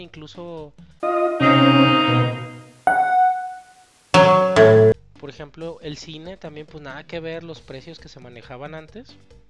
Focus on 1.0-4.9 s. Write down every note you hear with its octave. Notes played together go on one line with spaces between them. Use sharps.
F4 D#5
C3 A#3 C4 C#4 D#4
B2
F#5
F#3
A2